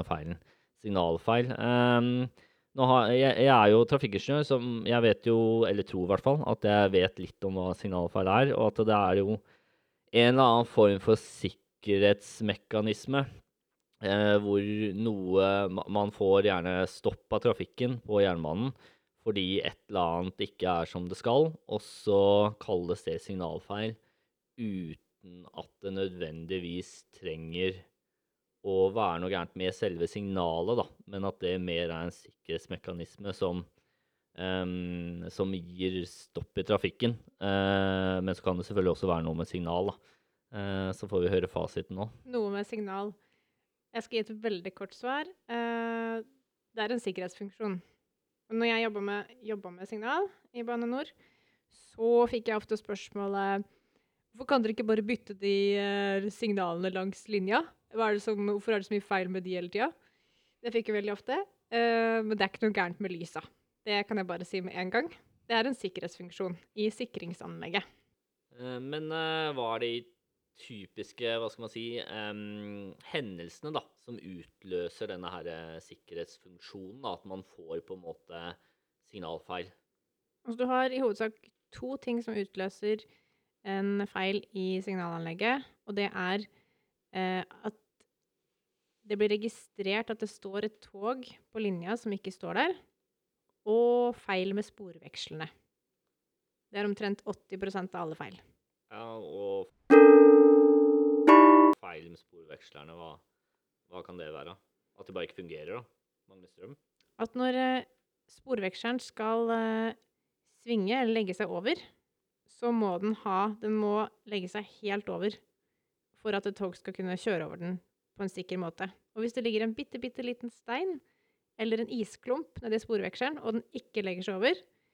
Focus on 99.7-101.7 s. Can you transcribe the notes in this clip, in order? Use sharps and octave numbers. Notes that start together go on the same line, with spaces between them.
C#4 D4 A4 A#4
D#4 E4 G4 D5 B5 C#6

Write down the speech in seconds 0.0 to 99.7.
feilen. Signalfeil. Har, jeg, jeg er jo trafikkingeniør, så jeg vet jo, eller tror i hvert fall, at jeg vet litt om hva signalfeil er, og at det er jo en eller annen form for sikkerhetsmekanisme eh, hvor noe ma- Man får gjerne stopp av trafikken på jernbanen fordi et eller annet ikke er som det skal, og så kalles det signalfeil uten at det nødvendigvis trenger å være noe gærent med selve signalet, da, men at det mer er en sikkerhetsmekanisme som, um, som gir stopp i trafikken. Uh, men så kan det selvfølgelig også være noe med signal, da. Eh, så får vi høre fasiten nå. Noe med signal. Jeg skal gi et veldig kort svar. Eh, det er en sikkerhetsfunksjon. Når jeg jobba med, med signal i Bane NOR, så fikk jeg ofte spørsmålet Hvorfor kan dere ikke bare bytte de eh, signalene langs linja? Hva er det som, hvorfor er det så mye feil med de hele tida? Det fikk jeg veldig ofte. Eh, men det er ikke noe gærent med lysa. Det kan jeg bare si med en gang. Det er en sikkerhetsfunksjon i sikringsanlegget. Eh, Men hva er de typiske, hva skal man si, um, hendelsene da, som utløser denne her eh, sikkerhetsfunksjonen, da, at man får på en måte signalfeil? Altså, du har i hovedsak to ting som utløser en feil i signalanlegget, og det er eh, at det blir registrert at det står et tog på linja som ikke står der, og feil med sporvekslene. Det er omtrent 80% av alle feil. Ja, og